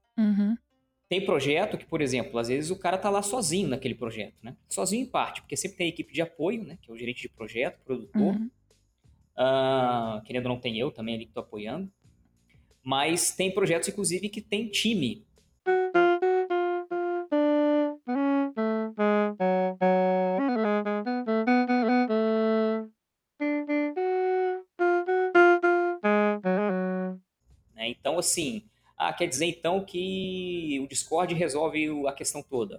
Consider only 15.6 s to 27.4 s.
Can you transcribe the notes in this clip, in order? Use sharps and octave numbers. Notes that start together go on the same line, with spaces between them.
F#4
F4
F#4
F4
F4
D4
B3
C#4
A3
G#3
F#3
F#3
C#4
B3
A3
G#3
G#3
B3
A3
B3
B3
A3
B3
A3
D4
D4
F#4
F4
F#4
F4
F4
G#3
F#3
G#3
F#3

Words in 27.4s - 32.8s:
Né? Então, assim, ah, quer dizer então que o Discord resolve a questão toda.